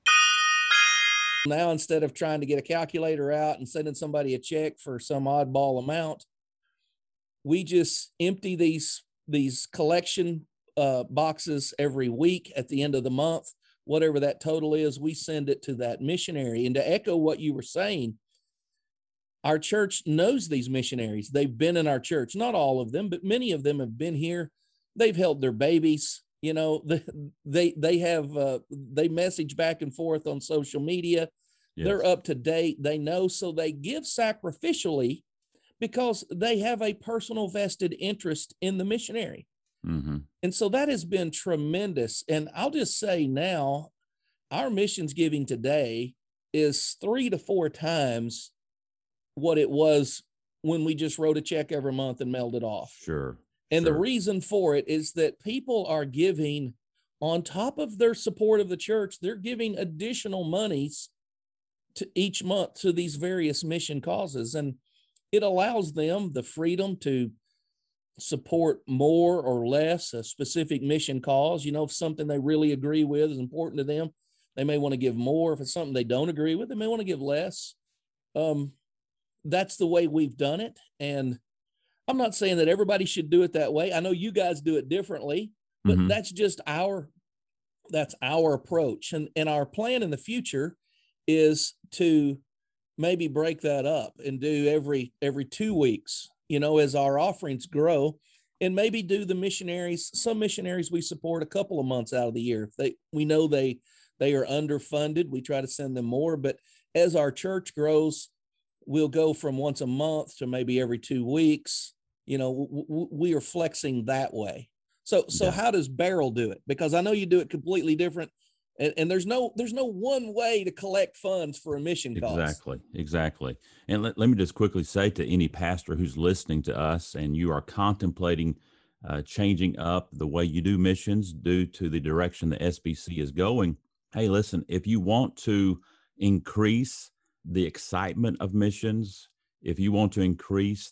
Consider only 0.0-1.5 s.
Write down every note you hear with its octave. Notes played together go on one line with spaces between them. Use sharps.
D#6 F#6 A#6 D#7 G7
F6 G#6 C7 D#7 G7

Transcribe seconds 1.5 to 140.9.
now instead of trying to get a calculator out and sending somebody a check for some oddball amount, we just empty these these collection uh, boxes every week at the end of the month. Whatever that total is, we send it to that missionary. And to echo what you were saying, our church knows these missionaries. They've been in our church, not all of them, but many of them have been here. They've held their babies. You know, they they have uh, they message back and forth on social media. Yes. They're up to date. They know, so they give sacrificially because they have a personal vested interest in the missionary. Mm-hmm. And so that has been tremendous. And I'll just say now, our missions giving today is three to four times what it was when we just wrote a check every month and mailed it off. Sure. And sure. the reason for it is that people are giving on top of their support of the church, they're giving additional monies to each month to these various mission causes. And it allows them the freedom to support more or less a specific mission cause. You know, if something they really agree with is important to them, they may want to give more. If it's something they don't agree with, they may want to give less. Um, that's the way we've done it. And I'm not saying that everybody should do it that way. I know you guys do it differently, but mm-hmm. that's just our that's our approach. And and our plan in the future is to maybe break that up and do every every two weeks you know as our offerings grow and maybe do the missionaries some missionaries we support a couple of months out of the year. If they we know they they are underfunded. We try to send them more but as our church grows we'll go from once a month to maybe every two weeks. You know w- w- we are flexing that way. So so yeah. how does Beryl do it? Because i know you do it completely different and, and, there's no there's no one way to collect funds for a mission cause. Exactly, exactly. And let, let me just quickly say to any pastor who's listening to us and you are contemplating uh, changing up the way you do missions due to the direction the SBC is going. Hey, listen, if you want to increase the excitement of missions, if you want to increase